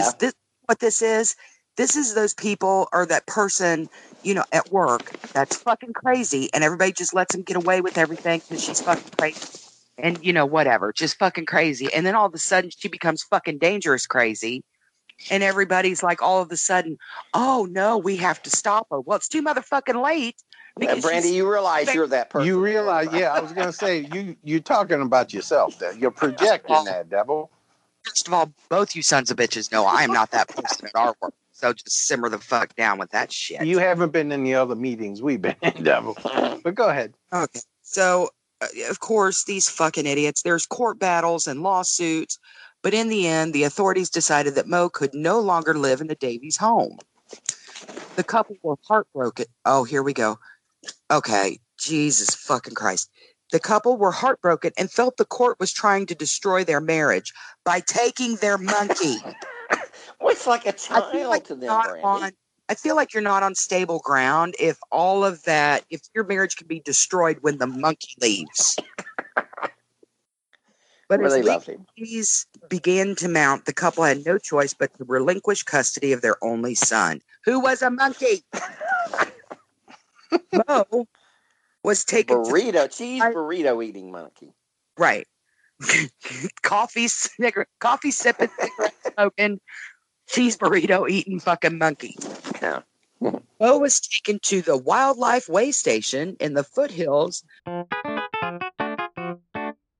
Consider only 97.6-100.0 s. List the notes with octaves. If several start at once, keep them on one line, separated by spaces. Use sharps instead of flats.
F3
G#4 B4
A3 D4
G#4 B4
A4
F3 F4 G#4
F#4
A3 D4 F#4
F4 G#4
F3 F#4
A3 D4 F#4